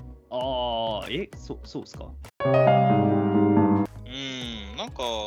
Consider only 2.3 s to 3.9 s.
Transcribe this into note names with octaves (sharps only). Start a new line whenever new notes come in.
C3 C#5
D#5
G3 F5
G#2
G3
G#2
G2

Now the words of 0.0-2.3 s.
ああ、え、そそうですか？